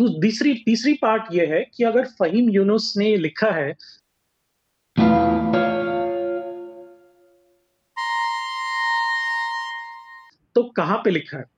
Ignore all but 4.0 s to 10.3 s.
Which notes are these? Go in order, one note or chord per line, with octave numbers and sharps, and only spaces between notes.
E2 A3 E4 F4 B4 F5
F4 C#5 F5
A#5 C6